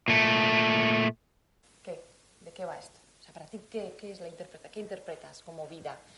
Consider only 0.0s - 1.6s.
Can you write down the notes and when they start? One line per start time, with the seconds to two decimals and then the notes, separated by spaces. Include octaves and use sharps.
0.08 A#2 A3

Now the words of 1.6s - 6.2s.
¿Qué? ¿De qué va esto? O sea, para ti, ¿qué, qué es la interpreta? ¿Qué interpretas como vida?